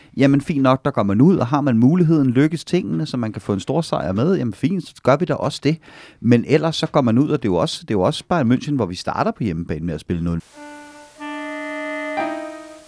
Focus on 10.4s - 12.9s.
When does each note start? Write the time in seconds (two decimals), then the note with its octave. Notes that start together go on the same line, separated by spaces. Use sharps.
10.55 D4
11.20 D4 D#5
12.17 D#4 E4 G5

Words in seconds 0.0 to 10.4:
jamen fint nok, der går man ud, og har man muligheden, lykkes tingene, så man kan få en stor sejr med, jamen fint, så gør vi da også det. Men ellers så går man ud, og det er jo også, det er jo også bare München, hvor vi starter på hjemmebane med at spille 0-0.